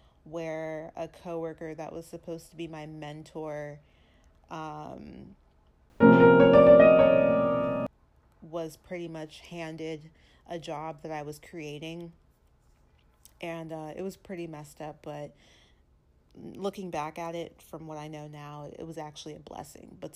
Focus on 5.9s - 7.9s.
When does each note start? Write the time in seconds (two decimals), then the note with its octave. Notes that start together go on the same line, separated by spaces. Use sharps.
6.00 C3 F3 A#3 C#4 A#4
6.20 A#4
6.40 C#5
6.53 D5
6.67 D5
6.80 D#5
6.99 C#5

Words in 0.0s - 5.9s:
where a coworker that was supposed to be my mentor um,